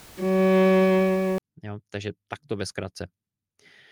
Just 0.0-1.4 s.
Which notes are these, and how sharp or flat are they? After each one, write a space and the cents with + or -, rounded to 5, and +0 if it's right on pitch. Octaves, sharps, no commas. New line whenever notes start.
F#3 +35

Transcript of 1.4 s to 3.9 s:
Jo? Takže tak to ve zkratce.